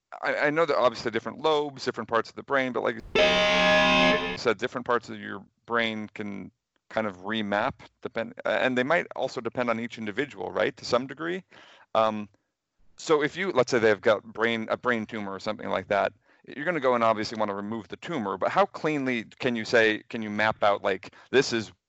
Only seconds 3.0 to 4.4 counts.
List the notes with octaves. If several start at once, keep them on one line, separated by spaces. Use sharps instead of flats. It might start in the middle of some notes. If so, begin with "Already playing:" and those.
A4 D#5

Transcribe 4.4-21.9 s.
said, different parts of your brain can kind of remap depend, and they might also depend on each individual, right, to some degree. Um, so if you let's say they've got brain a brain tumor or something like that you're going to go and obviously want to remove the tumor, but how cleanly can you say, can you map out like this is